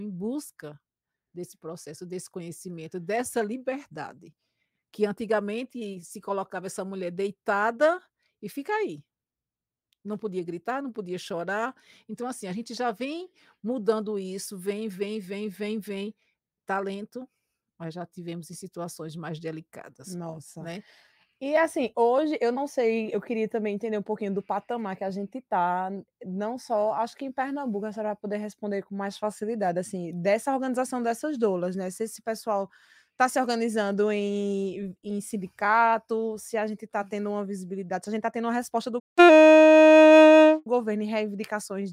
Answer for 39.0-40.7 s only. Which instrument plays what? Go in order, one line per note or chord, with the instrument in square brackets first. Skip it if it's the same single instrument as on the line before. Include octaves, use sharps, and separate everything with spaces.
[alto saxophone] F4
D#4